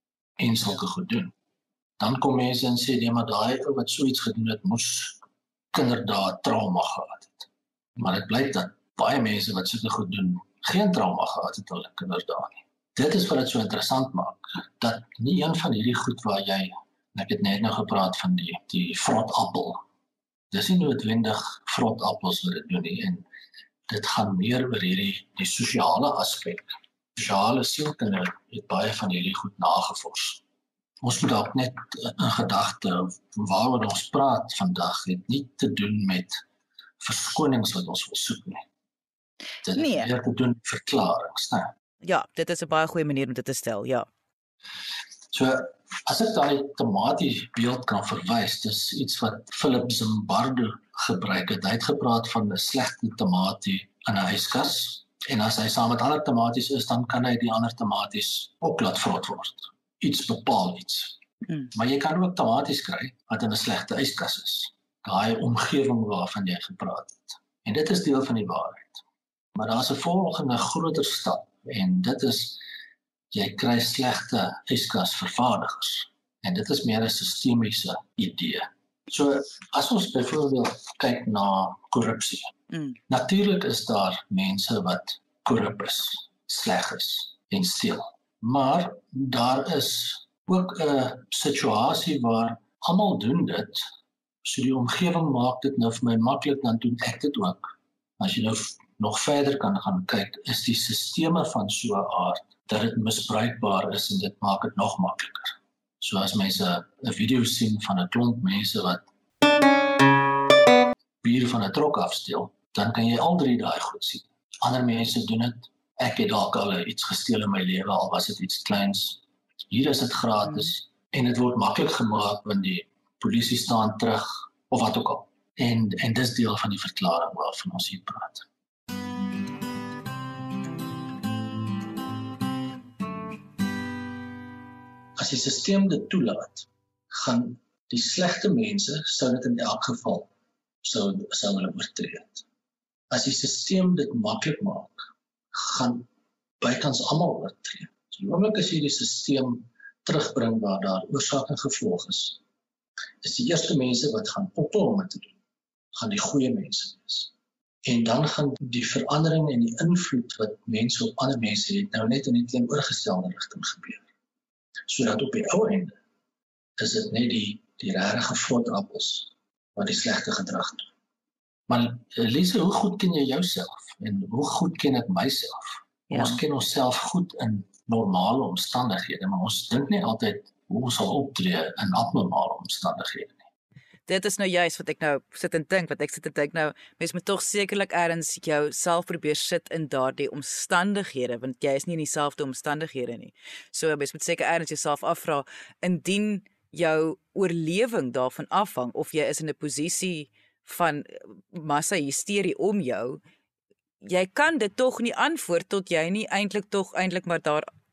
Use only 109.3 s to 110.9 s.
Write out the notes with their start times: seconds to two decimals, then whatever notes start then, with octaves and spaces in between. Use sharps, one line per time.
109.42 D4
109.62 C#4
109.99 C#3
110.50 D5
110.67 B3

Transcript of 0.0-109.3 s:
en sulke goed doen. Dan kom mense en sê nee, maar daai ou wat so iets gedoen het, moes kinderdae trauma gehad het. Maar dit blyk dat baie mense wat sulke goed doen, geen trauma gehad het hulle kinderdae nie. Dit is wat dit so interessant maak dat nie een van hierdie goed waar jy ek het net nou gepraat van die die vrot appel. Dis nie noodwendig vrot appels wat dit doen nie en dit gaan meer oor hierdie die sosiale aspek sosiale sielkunde het baie van hierdie goed nagevors. Ons moet dalk net 'n gedagte waaroor ons praat vandag het nie te doen met verskonings wat ons wil soek nie. Dit nee. het te doen verklaringe, né? Ja, dit is 'n baie goeie manier om dit te stel, ja. So as ek daai tematies beeld kan verwys, dis iets wat Philip Zimbardo gebruik het. Hy het gepraat van 'n slegte tematie in 'n yskas En as hy saam met ander tematies is, dan kan hy die ander tematies ook laat vrot word. Iets bepaal iets. Hmm. Maar jy kan ook tematies kry wat in 'n slegte yskas is. Daai omgewing waarvan jy gepraat het. En dit is deel van die waarheid. Maar daar's 'n volgende groter stap en dit is jy kry slegte yskas vervaardigers. En dit is meer 'n sistemiese idee. So as ons byvoorbeeld kyk na korrupsie. Mm. Natuurlik is daar mense wat korrup is, sleg is en steel. Maar daar is ook 'n situasie waar almal doen dit. So die omgewing maak dit nou vir my maklik dan doen ek dit ook. As jy nou nog verder kan gaan kyk, is die sisteme van so 'n aard dat dit misbruikbaar is en dit maak dit nog makliker. So as mense 'n video sien van 'n klomp mense wat